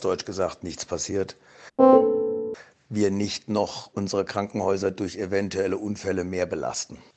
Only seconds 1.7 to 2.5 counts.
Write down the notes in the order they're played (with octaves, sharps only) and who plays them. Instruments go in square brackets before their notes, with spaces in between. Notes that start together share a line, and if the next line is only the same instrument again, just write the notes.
[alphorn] C4 [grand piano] B4
[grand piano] A4